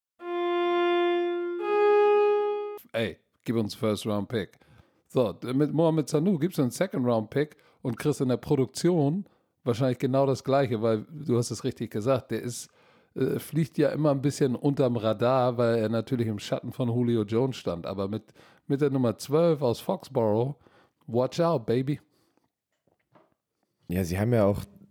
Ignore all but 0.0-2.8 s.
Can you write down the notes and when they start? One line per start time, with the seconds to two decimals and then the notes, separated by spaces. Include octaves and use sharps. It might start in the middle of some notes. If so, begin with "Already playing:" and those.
0.22 F4
1.61 G#4